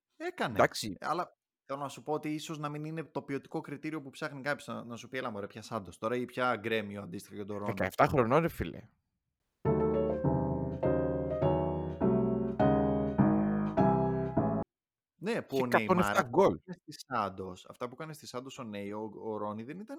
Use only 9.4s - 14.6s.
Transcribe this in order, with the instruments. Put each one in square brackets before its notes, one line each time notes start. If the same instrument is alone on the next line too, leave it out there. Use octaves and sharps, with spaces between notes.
[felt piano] D#2 D#3 F#3 A3 A4
A4
A4 C#5
C5
F#1 E2 C3 D#3
D#2 C#3 F#3 C5 D#5
D#5
E2 D#3 F#3 C#5 E5
C2 C3 F#3 A3
D#2 C#3 G#3 D#5 F#5
G#1 G#2 D#3
C2 C3 E3 E5 G#5
A1 A2 E3 G#3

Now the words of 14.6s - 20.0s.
Ναι, που Και ο Νέιμαρ. 107 αυτά που γκολ. έκανε Στη Σάντος, αυτά που έκανε στη Σάντος ο Νέι, ο, ο Ρόνι δεν ήταν